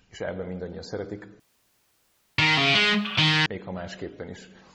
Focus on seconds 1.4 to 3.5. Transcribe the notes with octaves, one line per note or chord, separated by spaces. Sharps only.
D#3
C#3
G#3
D#3